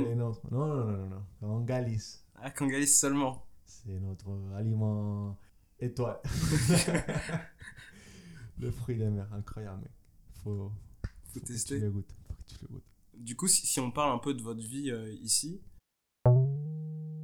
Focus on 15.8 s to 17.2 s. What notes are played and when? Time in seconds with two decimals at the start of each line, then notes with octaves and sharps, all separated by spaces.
16.26 B2
16.36 C3
16.45 C#3
16.56 D3
16.66 D#3